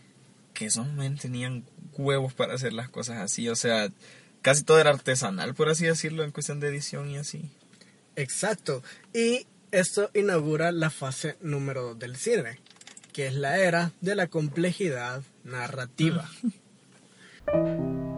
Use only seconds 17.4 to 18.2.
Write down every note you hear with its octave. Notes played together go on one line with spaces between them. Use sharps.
D5
E3 D#5
C3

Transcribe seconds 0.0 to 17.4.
que esos men tenían huevos para hacer las cosas así, o sea, casi todo era artesanal, por así decirlo, en cuestión de edición y así. Exacto. Y esto inaugura la fase número 2 del cine, que es la era de la complejidad narrativa.